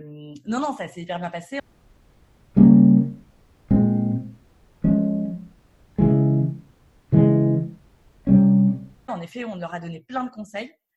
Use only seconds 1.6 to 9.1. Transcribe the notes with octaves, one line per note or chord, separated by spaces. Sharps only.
C#3 G3 A#3 C#4
A#2 G#3 C4
F3 G#3 C#4
C#3 E3 G#3
C#3 E3 G#3
C3 G3 C#4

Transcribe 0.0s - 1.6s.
non, non, ça s'est hyper bien passé.